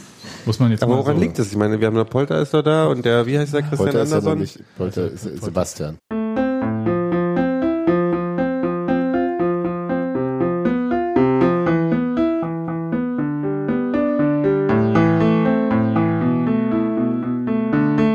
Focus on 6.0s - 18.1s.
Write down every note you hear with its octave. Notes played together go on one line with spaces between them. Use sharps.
A3
C4
A2
F3
F3
C4
E4
F3
F3
C4
F3
C4
F4
F3
F3
C4
C3
F3
B3
F4
C3
F3
E3
B3
E4
E3
E3
B3
D3
G3
B3
D4
D3
G3
A2
E3
A3
C4
A2
E3
B2
A3
E4
B2
B2
A3
D3
A3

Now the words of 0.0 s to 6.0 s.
Muss man jetzt Mhm. Aber mal woran so, liegt das? Ich meine, wir haben noch Polter ist doch da und der, wie heißt der, Christian Polter ist ja nicht, Polter ist Sebastian.